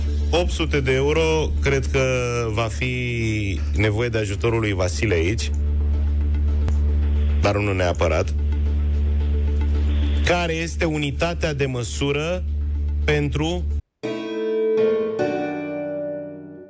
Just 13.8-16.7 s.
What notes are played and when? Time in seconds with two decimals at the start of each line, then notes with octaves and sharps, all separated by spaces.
14.03 A3 D#4 E4
14.77 F2 G#2 A3 A#3
15.19 F#2 D#3 G3 D4 F#4 D5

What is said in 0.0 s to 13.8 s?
800 de euro, cred că va fi nevoie de ajutorul lui Vasile aici, dar nu neapărat. Care este unitatea de măsură pentru